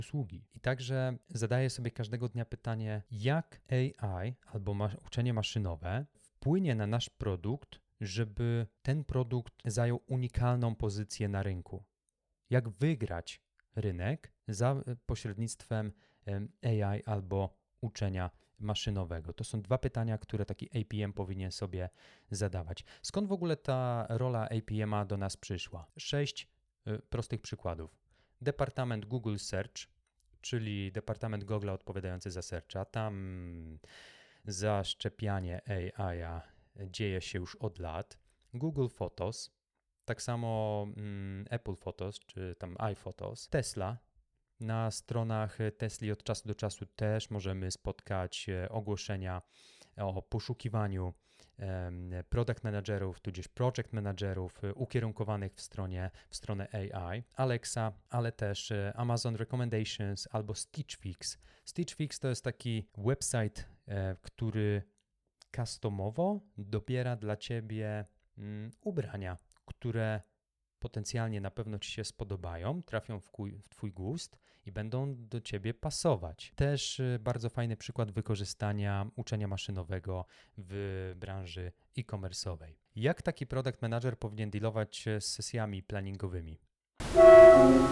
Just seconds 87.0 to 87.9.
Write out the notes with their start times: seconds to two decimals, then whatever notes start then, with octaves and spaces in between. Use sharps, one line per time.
87.16 F4 F#4 E5
87.54 C3 C#4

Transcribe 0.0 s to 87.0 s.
usługi. I także zadaję sobie każdego dnia pytanie, jak AI albo uczenie maszynowe wpłynie na nasz produkt, żeby ten produkt zajął unikalną pozycję na rynku. Jak wygrać rynek za pośrednictwem AI albo uczenia maszynowego? To są dwa pytania, które taki APM powinien sobie zadawać. Skąd w ogóle ta rola APM do nas przyszła? Sześć y, prostych przykładów. Departament Google Search, czyli departament Google odpowiadający za searcha. Tam zaszczepianie AI dzieje się już od lat. Google Photos, tak samo mm, Apple Photos, czy tam iPhotos, Tesla, na stronach Tesla od czasu do czasu też możemy spotkać e, ogłoszenia o poszukiwaniu product managerów, tudzież project managerów e, ukierunkowanych w, stronie, w stronę AI, Alexa, ale też e, Amazon Recommendations albo Stitch Fix. Stitch Fix to jest taki website, który customowo dobiera dla ciebie mm, ubrania, które potencjalnie na pewno Ci się spodobają, trafią w, kuj, w Twój gust i będą do Ciebie pasować. Też y, bardzo fajny przykład wykorzystania uczenia maszynowego w branży e-commerce'owej. Jak taki product manager powinien dealować z sesjami planningowymi?